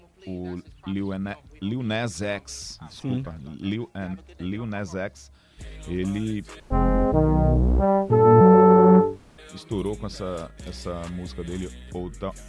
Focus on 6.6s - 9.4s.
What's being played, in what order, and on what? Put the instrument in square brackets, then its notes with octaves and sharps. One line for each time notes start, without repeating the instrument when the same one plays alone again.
[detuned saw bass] F1 [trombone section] G#3 C4
[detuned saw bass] B1 [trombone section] D#3
[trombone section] G3
[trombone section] G2 A4 [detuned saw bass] A#2
[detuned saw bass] F#3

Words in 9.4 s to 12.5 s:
estourou com essa, essa música dele, Old Town,